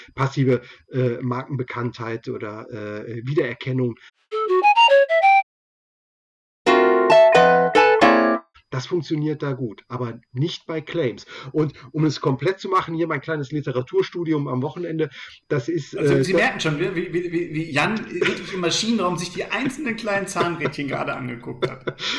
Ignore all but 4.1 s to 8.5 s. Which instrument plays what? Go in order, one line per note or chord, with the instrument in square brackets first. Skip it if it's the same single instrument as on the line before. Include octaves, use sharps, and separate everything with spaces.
[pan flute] A4
F#4
G#5
A#5
C#5
E5
G5
[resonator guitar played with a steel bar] A3 C4 F4 F#4 A#4
E5 A5
F2 B4 D#5 F#5
A4 B4 G#5 A5
A#3 C4 E4 G#4 C#5 D5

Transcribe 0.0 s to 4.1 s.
passive äh, Markenbekanntheit oder äh, Wiedererkennung,